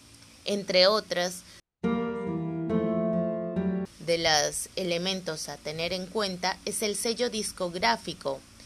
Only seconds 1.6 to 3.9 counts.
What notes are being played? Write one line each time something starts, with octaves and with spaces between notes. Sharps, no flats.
G3 A#3
E3
F3 A3
F3
F#3 G3